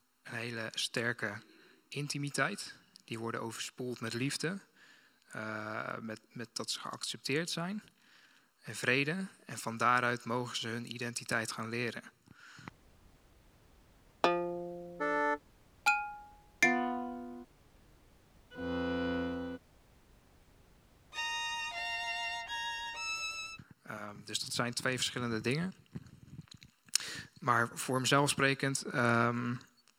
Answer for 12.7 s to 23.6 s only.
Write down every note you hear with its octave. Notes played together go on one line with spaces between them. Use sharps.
F3
D4 A4
G#5 F6 D#7
B3 F4 A6 C7 D7
F2 C4 B4
A#5 D#6
F5 A#5
A#5 G#6
E6